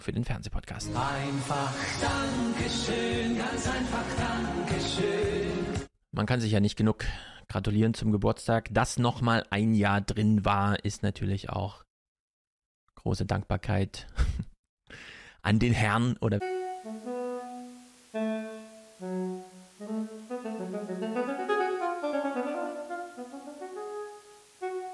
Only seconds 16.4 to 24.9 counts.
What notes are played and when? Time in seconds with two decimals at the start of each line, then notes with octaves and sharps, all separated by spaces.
16.41 F#4
16.85 A3
17.06 B3
18.14 A3
19.01 F#3
19.80 G#3
19.87 A3
20.30 B3
20.44 A3
20.59 F#3
20.73 G#3
20.88 F#3
21.02 A3
21.16 B3
21.28 C#4
21.38 F#4
21.49 G#4
21.60 F#4
21.81 F4
22.03 D4
22.13 C#4
22.24 C#4
22.35 B3
22.46 D4
22.55 F4
22.64 D4
22.90 F4
23.17 B3
23.32 C#4
23.46 D4
23.61 F#4
23.76 G#4
24.62 F#4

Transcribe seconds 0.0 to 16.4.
für den Fernsehpodcast. Einfach Dankeschön, ganz einfach Dankeschön. Man kann sich ja nicht genug gratulieren zum Geburtstag. Dass nochmal ein Jahr drin war, ist natürlich auch große Dankbarkeit an den Herrn oder